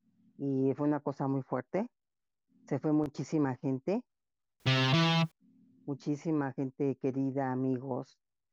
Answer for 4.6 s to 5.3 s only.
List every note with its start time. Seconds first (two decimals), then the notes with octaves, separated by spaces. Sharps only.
4.66 C3
4.94 E3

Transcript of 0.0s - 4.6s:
y fue una cosa muy fuerte. Se fue muchísima gente,